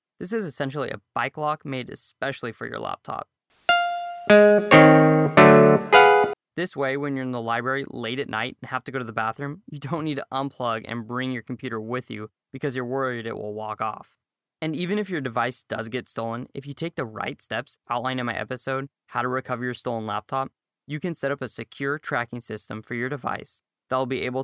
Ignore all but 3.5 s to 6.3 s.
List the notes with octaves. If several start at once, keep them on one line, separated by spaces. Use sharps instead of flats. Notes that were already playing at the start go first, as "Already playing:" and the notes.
F5
G#3
D#3 C4 C#5
D3 F#3 A3
G#4 B4 F5 F#5